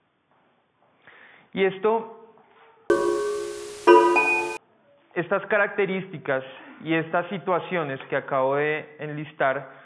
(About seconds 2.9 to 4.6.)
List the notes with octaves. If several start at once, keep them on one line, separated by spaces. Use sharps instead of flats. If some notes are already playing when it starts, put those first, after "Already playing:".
Already playing: F4 G#4 C#5 C#6
F4 A4 C#5 B5
A5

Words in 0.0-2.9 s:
Y esto,